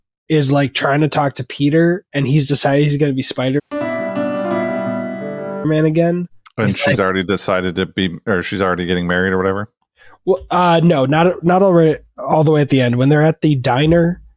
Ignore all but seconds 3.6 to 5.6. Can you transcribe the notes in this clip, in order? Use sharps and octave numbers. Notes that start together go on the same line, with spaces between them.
D4
B2 E4
G3
B2 D4
G3
F4
B2 E4
G3
B2
G3
D3
G3